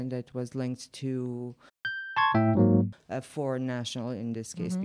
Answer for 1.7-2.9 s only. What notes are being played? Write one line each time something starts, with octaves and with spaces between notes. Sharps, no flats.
G6
A5 C6 C#6 G#6
A2 E5 G5
G#2 F#3 A#3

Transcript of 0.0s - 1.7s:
and that was linked to